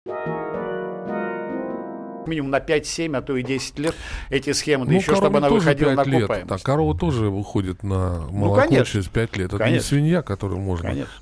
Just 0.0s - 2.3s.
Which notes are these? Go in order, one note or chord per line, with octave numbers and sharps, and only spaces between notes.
F#4 G#4 A#4 D#5 E5
D#3 E3 A#3 F#4 G#4 A#4
F#3 A#3 B4 D5
G#3 B3 F4 A#4 D#5 F#5
C4 E4
A#3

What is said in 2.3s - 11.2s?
минимум на 5-7, а то и 10 лет эти схемы, да Ну, еще чтобы она тоже выходила на пять лет. окупаемость. Да, корова тоже выходит на молоко конечно. через 5 лет. Это Конечно. не свинья, которую можно Конечно.